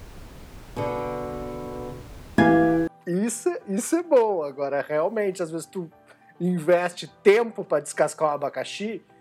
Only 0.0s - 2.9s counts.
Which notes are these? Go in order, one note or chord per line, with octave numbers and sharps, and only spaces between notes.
B2 D3
E3 G4 F5 G#5 G#6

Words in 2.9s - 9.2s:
Isso, isso é bom. Agora, realmente, às vezes tu investe tempo pra descascar um abacaxi